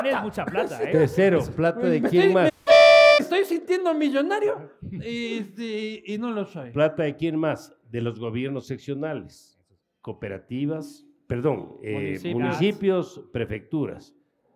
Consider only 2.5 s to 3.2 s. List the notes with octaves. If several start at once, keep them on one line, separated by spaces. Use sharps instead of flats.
D5 E5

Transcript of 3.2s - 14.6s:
estoy sintiendo millonario y, y- y no lo soy. Plata de quién más? De los gobiernos seccionales, cooperativas, perdón, eh, Municipios. municipios, prefecturas.